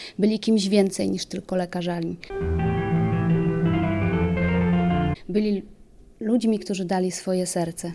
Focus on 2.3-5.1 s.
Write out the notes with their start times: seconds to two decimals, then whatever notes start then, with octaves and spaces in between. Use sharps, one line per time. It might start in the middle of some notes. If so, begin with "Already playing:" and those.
Already playing: G4
2.41 E2
2.59 A2 G4
2.77 E3
2.94 A2
3.12 E3
3.30 E3 G4
3.48 E3
3.65 G2 E4
3.73 F4
3.82 E3 E4
4.01 F2 G4
4.13 A4
4.18 F2
4.37 F2 C5
4.49 A#4
4.54 F3
4.61 A4
4.72 F2 F4
4.90 D3 F4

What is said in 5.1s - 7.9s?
Byli ludźmi, którzy dali swoje serce.